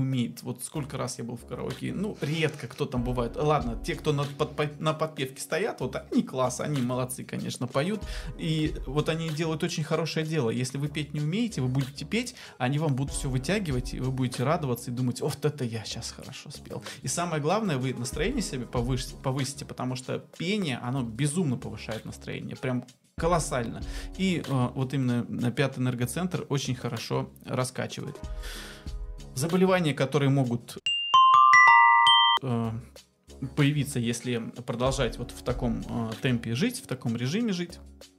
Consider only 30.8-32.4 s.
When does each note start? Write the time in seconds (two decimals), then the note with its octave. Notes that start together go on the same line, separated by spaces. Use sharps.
30.86 F7
31.14 C6
31.34 D6
31.53 B6
31.68 A#5
32.07 G7